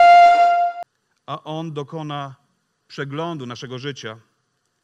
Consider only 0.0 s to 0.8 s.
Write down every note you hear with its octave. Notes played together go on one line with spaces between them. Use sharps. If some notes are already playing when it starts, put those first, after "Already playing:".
Already playing: F5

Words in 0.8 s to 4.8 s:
a On dokona przeglądu naszego życia